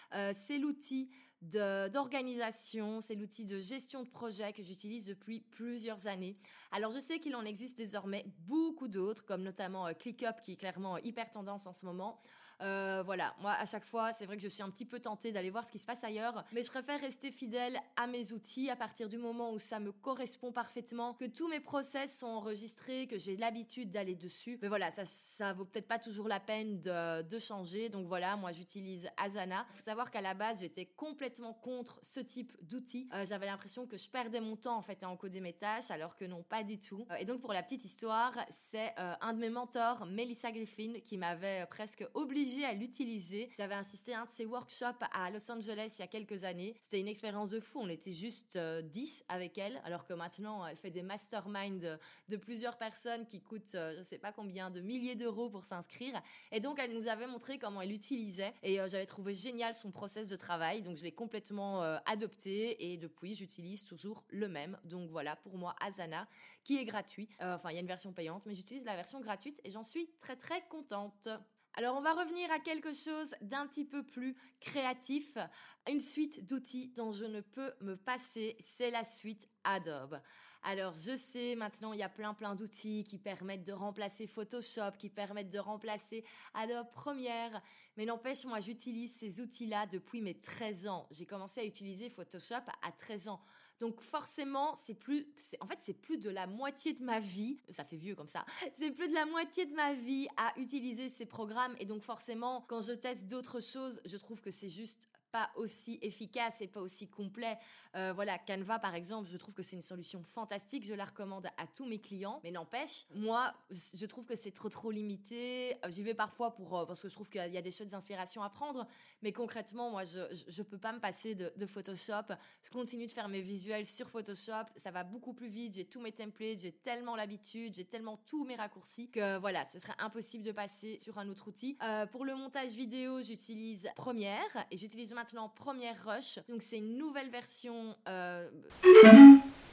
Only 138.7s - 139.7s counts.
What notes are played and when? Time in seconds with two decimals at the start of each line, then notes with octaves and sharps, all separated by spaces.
138.84 F#4
138.94 A4
139.04 A3
139.14 C#4